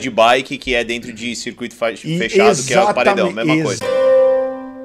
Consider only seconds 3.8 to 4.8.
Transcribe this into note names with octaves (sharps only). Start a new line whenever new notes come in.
C4 B4 D5